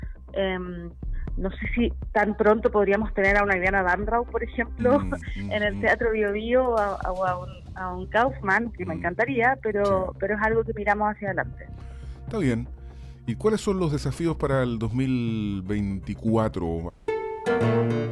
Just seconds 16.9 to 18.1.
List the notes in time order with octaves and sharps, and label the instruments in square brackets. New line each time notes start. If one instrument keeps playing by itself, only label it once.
[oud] A4
F#2 A#3 B3
[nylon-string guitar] A#2 [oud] D#3 A3 A#3
[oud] D3